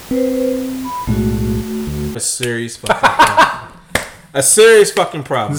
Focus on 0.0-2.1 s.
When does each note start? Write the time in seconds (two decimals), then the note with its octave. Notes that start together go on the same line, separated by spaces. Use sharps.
0.11 C4 B4 C5
0.85 B5
1.07 B1 A2 G#3 A3 F#4
1.87 D2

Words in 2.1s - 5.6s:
a serious fucking problem. a serious fucking problem.